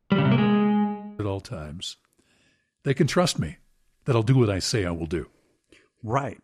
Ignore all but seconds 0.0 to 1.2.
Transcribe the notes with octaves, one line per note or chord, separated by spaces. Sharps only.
G3
C#3
C3
A#3
G#3